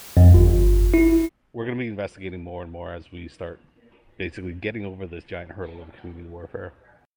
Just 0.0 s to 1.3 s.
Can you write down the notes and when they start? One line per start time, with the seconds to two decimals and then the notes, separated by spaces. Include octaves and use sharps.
0.17 F2
0.34 G1
0.94 E4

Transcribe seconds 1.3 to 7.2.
we're going to be investigating more and more as we start basically getting over this giant hurdle of community warfare.